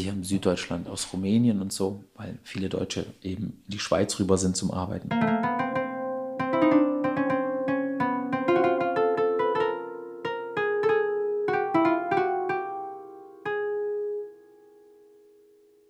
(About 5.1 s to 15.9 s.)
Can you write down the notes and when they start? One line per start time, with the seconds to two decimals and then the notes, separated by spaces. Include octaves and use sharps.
5.11 A#3
5.21 A3
5.27 A#3
5.43 B3
5.59 C4
5.75 C4
6.39 C4
6.53 E4
6.62 D#4
6.71 D4
7.04 C4
7.16 C#4
7.30 C4
7.68 C#4
8.00 B3
8.32 C4
8.48 F4
8.56 F#4
8.64 F4
8.80 F4
8.96 A4
9.17 A4
9.39 B4
9.55 A4
9.60 A#4
10.25 A#4
10.57 G#4
10.83 A4
10.89 G#4
11.48 F#4
11.53 G4
11.74 E4
11.85 F4
12.11 G4
12.17 F#4
12.49 G4
13.45 G#4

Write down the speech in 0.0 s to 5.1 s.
hier in Süddeutschland aus Rumänien und so, weil viele Deutsche eben in die Schweiz rüber sind zum Arbeiten